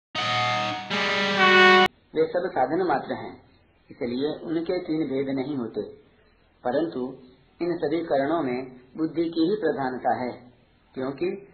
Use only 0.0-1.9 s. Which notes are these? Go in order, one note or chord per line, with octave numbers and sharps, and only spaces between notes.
D#4 F#5
G3 G#3
F#4